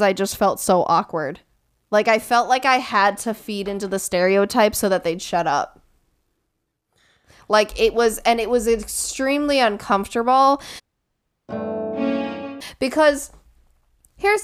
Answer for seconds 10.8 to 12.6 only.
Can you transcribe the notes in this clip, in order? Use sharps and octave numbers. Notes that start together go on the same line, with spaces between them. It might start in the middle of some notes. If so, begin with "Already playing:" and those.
E2 G2 A3
A#3 C#4